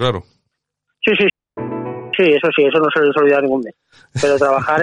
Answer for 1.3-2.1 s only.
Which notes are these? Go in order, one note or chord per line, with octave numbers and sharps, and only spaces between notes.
B2 A3 D4 E4 A4
E4 A4
F#4 B4